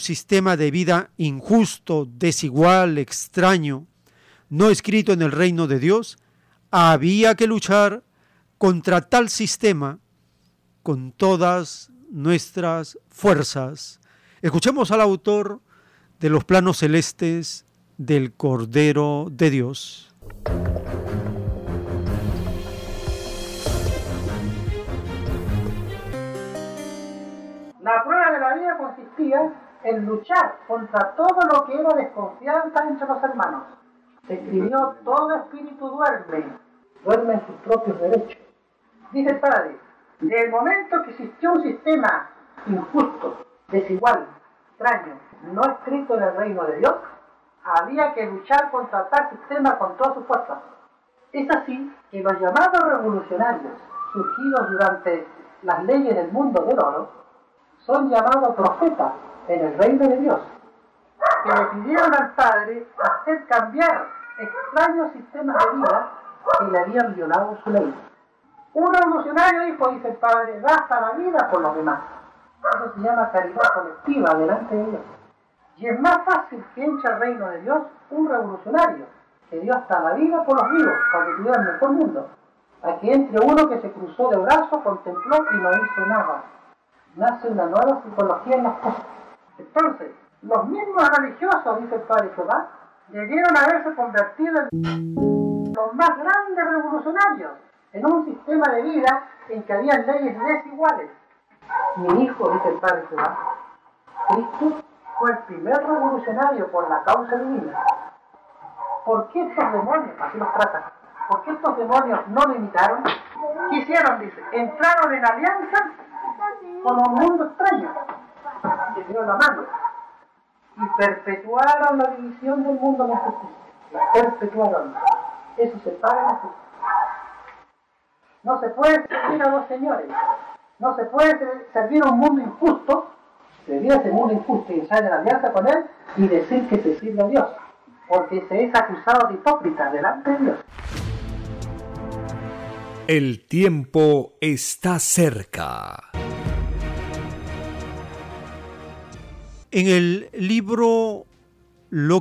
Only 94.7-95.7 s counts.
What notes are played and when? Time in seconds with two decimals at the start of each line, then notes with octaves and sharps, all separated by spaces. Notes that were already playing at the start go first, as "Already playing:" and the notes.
94.72 E3
95.17 G#3 C#4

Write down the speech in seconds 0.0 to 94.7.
sistema de vida injusto, desigual, extraño, no escrito en el reino de Dios, había que luchar contra tal sistema con todas nuestras fuerzas. Escuchemos al autor de los planos celestes del Cordero de Dios. La consistía en luchar contra todo lo que era desconfianza entre los hermanos. Escribió, todo espíritu duerme, duerme en sus propios derechos. Dice el Padre, desde el momento que existió un sistema injusto, desigual, extraño, no escrito en el reino de Dios, había que luchar contra tal sistema con todas sus fuerzas. Es así que los llamados revolucionarios, surgidos durante las leyes del mundo del oro, son llamados profetas en el reino de Dios, que le pidieron al Padre hacer cambiar extraños sistemas de vida que le habían violado su ley. Un revolucionario dijo, dice el Padre, gasta la vida por los demás. Eso se llama caridad colectiva delante de Dios. Y es más fácil que entre al reino de Dios un revolucionario, que dio hasta la vida por los vivos, para que tuvieran mejor mundo, a que entre uno que se cruzó de brazos, contempló y no hizo nada. Nace una nueva psicología en las cosas. Entonces, los mismos religiosos, dice el Padre Jehová, debieron haberse convertido en